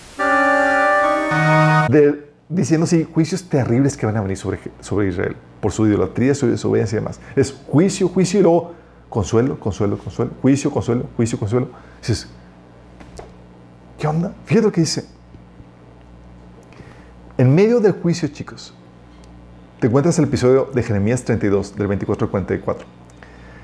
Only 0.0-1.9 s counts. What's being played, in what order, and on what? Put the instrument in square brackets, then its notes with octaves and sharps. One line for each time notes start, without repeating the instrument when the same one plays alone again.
[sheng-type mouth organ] C#4 D4 F6 [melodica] G4 D5
[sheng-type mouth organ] D#4 C#6
[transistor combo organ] D#3 [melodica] D#5 F#5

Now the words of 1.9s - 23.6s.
diciendo así, juicios terribles que van a venir sobre, sobre Israel por su idolatría, su desobediencia y demás. Es juicio, juicio y luego consuelo, consuelo, consuelo, juicio, consuelo, juicio, consuelo. dices, ¿qué onda? Fíjate lo que dice. En medio del juicio, chicos, te encuentras el episodio de Jeremías 32, del 24 al 44.